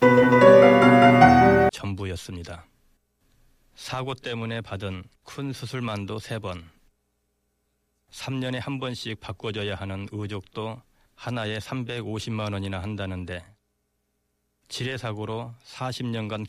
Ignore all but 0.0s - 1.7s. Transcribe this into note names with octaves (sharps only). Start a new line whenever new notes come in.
B2 B4
B2 B4
B4
G3 C#5
D5
B3 F5
B2 F5
B2 F5
E2 F#5
G3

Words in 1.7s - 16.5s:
전부였습니다. 사고 때문에 받은 큰 수술만도 3번, 3년에 한 번씩 바꿔줘야 하는 의족도 하나에 350만 원이나 한다는데 지뢰 사고로 40년간